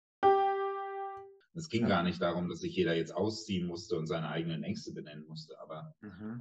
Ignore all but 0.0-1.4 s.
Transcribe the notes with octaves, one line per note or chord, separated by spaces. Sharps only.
G4